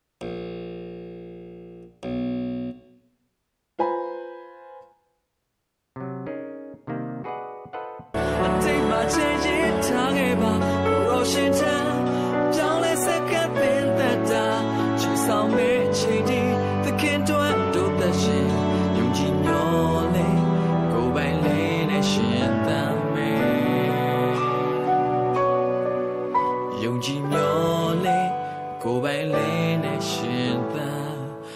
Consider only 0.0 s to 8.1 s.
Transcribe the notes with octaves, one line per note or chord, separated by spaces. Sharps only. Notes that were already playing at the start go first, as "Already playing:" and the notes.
A#1
B1
F4 B4 C5 G#5 A#5 B5
C3 F#3
C#4 D#4 G#4 A#4
C3 D#3 G3 A#3
F#4 G#4 B4 D5 D#5 F#5
F4 A4 B4 C5 D#5 F#5